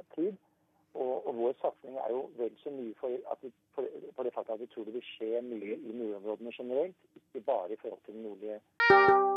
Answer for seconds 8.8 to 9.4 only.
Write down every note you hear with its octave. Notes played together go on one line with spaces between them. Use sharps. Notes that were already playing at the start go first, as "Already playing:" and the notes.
Already playing: A#4
G4
G4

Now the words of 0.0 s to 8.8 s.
tid. Og, og, vår satsing er jo vel så mye for, vi, for, for, det faktum at vi tror det vil skje mye i nordområdene generelt, ikke bare i forhold til den nordlige